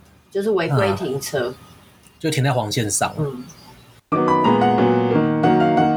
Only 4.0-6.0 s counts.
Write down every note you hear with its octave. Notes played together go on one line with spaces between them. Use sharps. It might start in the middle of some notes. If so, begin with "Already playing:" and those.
D#3 F#3 B3 D6
B5
A#2 G#3 B3 A#5
F#5
A#2 F#3 B3
D#3 A#3
D#3 F#3 A#3 F#5
F5
D#3 A#3 F#5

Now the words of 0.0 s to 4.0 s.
就是违规停车，就停在黄线上。嗯，